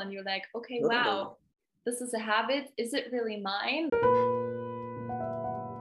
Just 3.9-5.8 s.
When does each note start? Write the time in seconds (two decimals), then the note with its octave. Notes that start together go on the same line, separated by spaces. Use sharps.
3.92 A#4
4.02 A#2 B4
4.96 A#2
5.09 F#5
5.20 E5
5.44 F#5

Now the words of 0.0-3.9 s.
And you're like, okay, wow, this is a habit. Is it really mine?